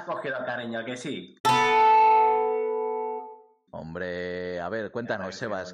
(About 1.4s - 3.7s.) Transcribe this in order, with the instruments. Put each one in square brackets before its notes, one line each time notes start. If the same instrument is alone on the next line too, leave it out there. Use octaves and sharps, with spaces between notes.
[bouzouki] B3 A4